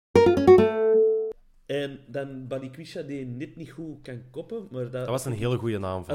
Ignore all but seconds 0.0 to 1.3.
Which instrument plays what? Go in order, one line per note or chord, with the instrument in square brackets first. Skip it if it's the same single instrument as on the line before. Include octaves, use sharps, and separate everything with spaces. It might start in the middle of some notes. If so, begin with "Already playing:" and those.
[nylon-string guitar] A#4
F4
C#4
F#4
A3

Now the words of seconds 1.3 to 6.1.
En dan Balikwisha die net niet goed kan koppen, maar dat... Dat was een hele goede aanval.